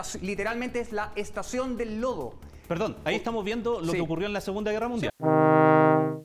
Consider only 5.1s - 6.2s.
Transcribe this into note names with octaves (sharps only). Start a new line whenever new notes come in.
C3 D#3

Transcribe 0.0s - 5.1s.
literalmente es la estación del lodo. Perdón, ahí estamos viendo lo que ocurrió en la Segunda Guerra Mundial.